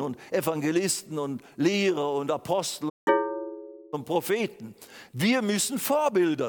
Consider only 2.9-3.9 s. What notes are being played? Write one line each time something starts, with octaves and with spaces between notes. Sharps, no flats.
E4 F4 G#4 C#5